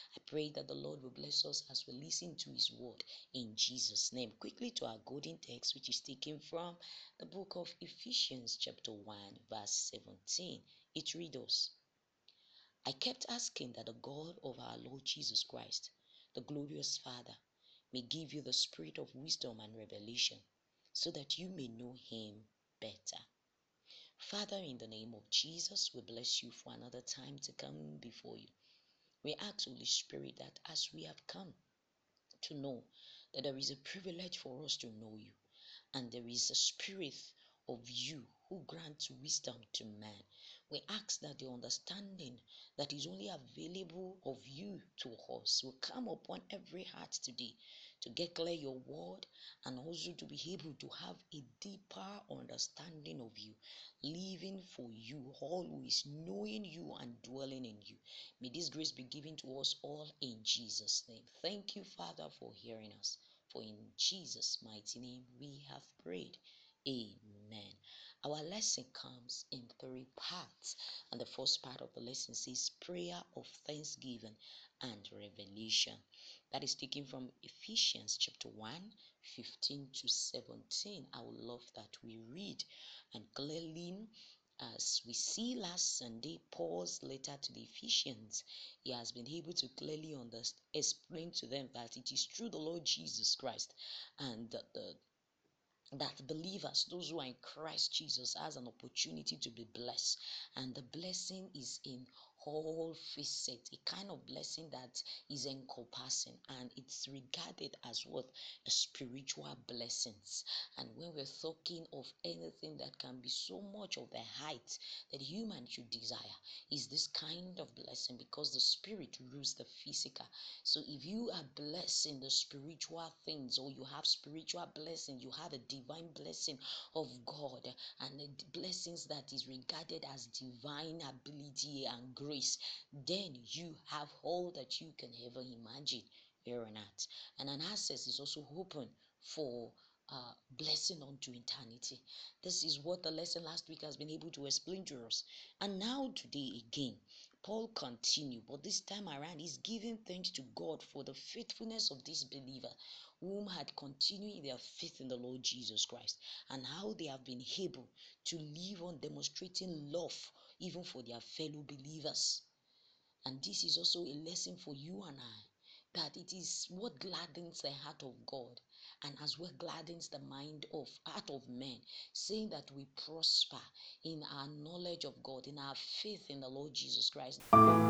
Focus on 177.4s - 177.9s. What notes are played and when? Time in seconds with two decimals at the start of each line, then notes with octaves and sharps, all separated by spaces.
177.53 A2 D6
177.67 E3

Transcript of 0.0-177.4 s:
I pray that the Lord will bless us as we listen to His word in Jesus' name. Quickly to our golden text, which is taken from the book of Ephesians, chapter 1, verse 17. It reads I kept asking that the God of our Lord Jesus Christ, the glorious Father, may give you the spirit of wisdom and revelation so that you may know Him better. Father, in the name of Jesus, we bless you for another time to come before you. We ask, Holy Spirit, that as we have come to know that there is a privilege for us to know you, and there is a spirit of you who grants wisdom to man. We ask that the understanding that is only available of you to us will come upon every heart today to get clear your word and also to be able to have a deeper understanding of you, living for you, always knowing you and dwelling in you. May this grace be given to us all in Jesus' name. Thank you, Father, for hearing us. For in Jesus' mighty name we have prayed. Amen. Our lesson comes in three parts, and the first part of the lesson says prayer of thanksgiving and revelation. That is taken from Ephesians chapter 1, 15 to 17. I would love that we read and clearly as we see last Sunday, Paul's letter to the Ephesians, he has been able to clearly understand, explain to them that it is through the Lord Jesus Christ and the, the that believers, those who are in Christ Jesus, has an opportunity to be blessed. And the blessing is in all facets, a kind of blessing that is encompassing and it's regarded as what a spiritual blessings. And when we're talking of anything that can be so much of the height that human should desire, is this kind of blessing because the spirit rules the physical. So if you are blessed in the spiritual things or you have spiritual blessings, you have a divine blessing of God and the blessings that is regarded as divine ability and grace, then you have all that you can ever imagine here on earth. And an access is also open for uh, blessing unto eternity. This is what the lesson last week has been able to explain to us. And now, today again, Paul continued, but this time around, he's giving thanks to God for the faithfulness of this believer whom had continued in their faith in the Lord Jesus Christ and how they have been able to live on demonstrating love even for their fellow believers. And this is also a lesson for you and I that it is what gladdens the heart of God and as well gladdens the mind of heart of men, saying that we prosper in our knowledge of God, in our faith in the Lord Jesus Christ.